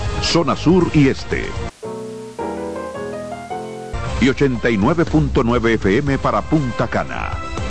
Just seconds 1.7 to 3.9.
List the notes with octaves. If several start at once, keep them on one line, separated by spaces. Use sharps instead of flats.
B2 F#3 A3
E2 C#3 E3 G3 A#3 A#4
B4
C5
E2 B2 G#3 C#5
D#5
F5
C3 F3 A3 F#5